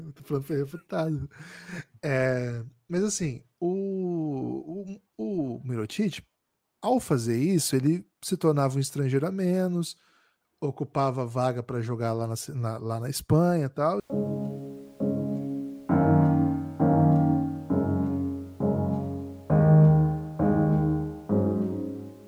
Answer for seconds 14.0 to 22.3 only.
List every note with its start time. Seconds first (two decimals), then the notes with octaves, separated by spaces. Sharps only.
14.10 C#3 G#3 C#4
15.00 C#3 G#3 C#4
15.89 F#2 D#3 A#3 C#4
16.80 F#2 D#3 A#3 C#4
17.70 F#2 C#3 G#3 C#4
18.60 F#2 C#3 G#3 C#4
19.50 D#2 D#3 G#3
20.39 D#2 D#3 G#3
21.29 G#2 F#3 C#4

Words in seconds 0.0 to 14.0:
O metaforando foi refutado. É, mas assim, o, o, o Mirotic, ao fazer isso, ele se tornava um estrangeiro a menos, ocupava vaga para jogar lá na, na, lá na Espanha tal.